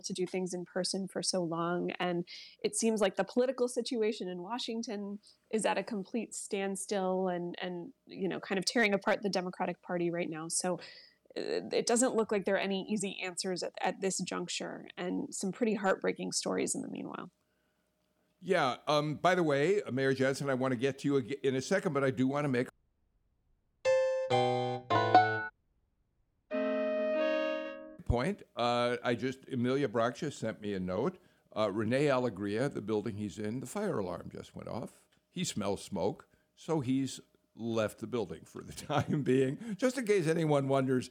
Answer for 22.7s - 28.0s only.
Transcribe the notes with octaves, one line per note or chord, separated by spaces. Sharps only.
C5 A5
B2 G5 C6
A2 F4 B4
A4 F#5
A3 C4 D#5
D#4 C#5